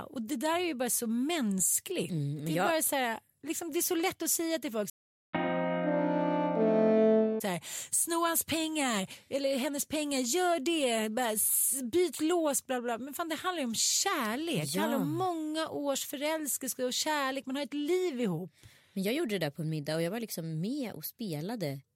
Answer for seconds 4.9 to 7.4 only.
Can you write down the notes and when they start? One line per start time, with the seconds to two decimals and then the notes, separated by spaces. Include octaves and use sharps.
5.35 F3 C4 D#4
5.85 D4
6.56 A3